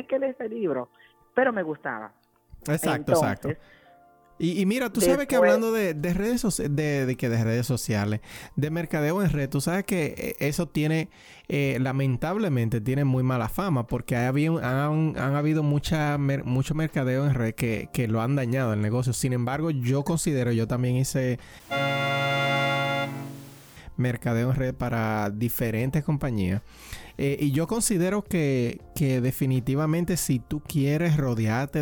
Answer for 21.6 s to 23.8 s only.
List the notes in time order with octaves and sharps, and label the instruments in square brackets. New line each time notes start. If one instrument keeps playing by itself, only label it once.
[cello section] A#2 C#3 E4 [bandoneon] C#4 F5